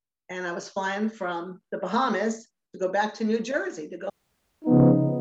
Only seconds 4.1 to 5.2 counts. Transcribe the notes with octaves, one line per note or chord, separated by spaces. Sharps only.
C#3 F3 B3 D#4